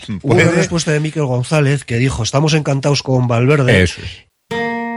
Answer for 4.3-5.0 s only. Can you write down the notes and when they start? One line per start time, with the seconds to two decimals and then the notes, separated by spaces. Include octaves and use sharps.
4.51 A#3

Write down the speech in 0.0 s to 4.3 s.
Hubo una puede. respuesta de Miquel González que dijo, estamos encantados con Valverde Eso es.